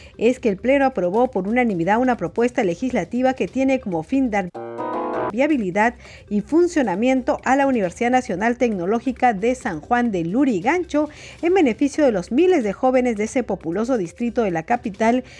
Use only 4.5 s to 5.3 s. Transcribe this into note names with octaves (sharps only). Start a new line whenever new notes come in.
A#2 G5
B3 D#4 C5 A#5
A3 B3 F4 G#5
B2 E4 G4 A4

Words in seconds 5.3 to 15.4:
viabilidad y funcionamiento a la Universidad Nacional Tecnológica de San Juan de Lurigancho en beneficio de los miles de jóvenes de ese populoso distrito de la capital